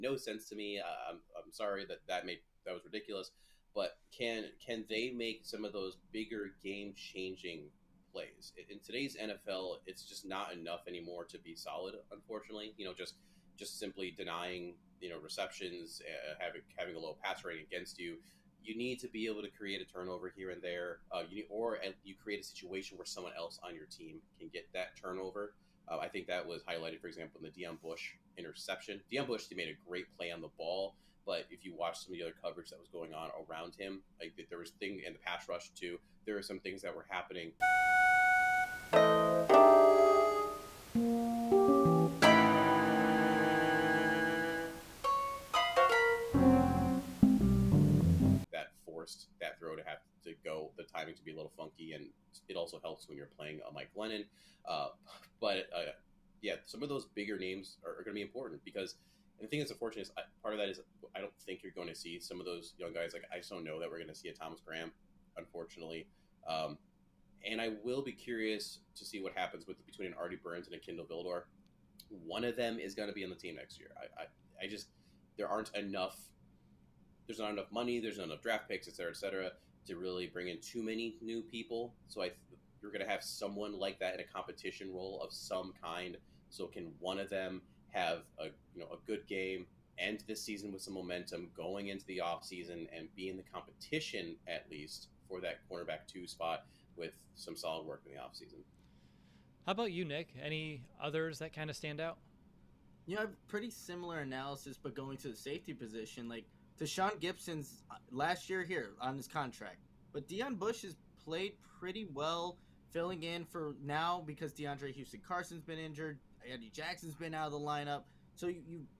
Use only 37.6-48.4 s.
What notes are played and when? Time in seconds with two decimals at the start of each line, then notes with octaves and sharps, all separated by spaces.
37.62 F#5
38.93 E3 A3 C5 D#5
39.49 D#3 D4 G4 G#4 E5
40.95 A#3
41.52 G4
41.68 C#4
41.85 E3
42.22 A1 D#3 E3 E4 D#5 G5 B5
45.04 C#5
45.54 F5 B5 D#6
45.76 F#4 C5 F5
45.89 A#4 B5
46.34 F1 F#3 C4 C#4
47.23 G#3 C4
47.39 B1 F#3 G3
47.71 G#1 D3 F#3 G#3
48.02 F2 E3
48.20 F#1 G2 C4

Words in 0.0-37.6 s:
no sense to me. Uh, I'm, I'm sorry that that made that was ridiculous. But can can they make some of those bigger game changing plays in today's NFL? It's just not enough anymore to be solid. Unfortunately, you know, just just simply denying you know receptions, uh, having having a low pass rating against you. You need to be able to create a turnover here and there, uh, you need, or you create a situation where someone else on your team can get that turnover. Uh, I think that was highlighted, for example, in the Deon Bush interception. Deon Bush made a great play on the ball, but if you watch some of the other coverage that was going on around him, like there was thing in the pass rush too. There were some things that were happening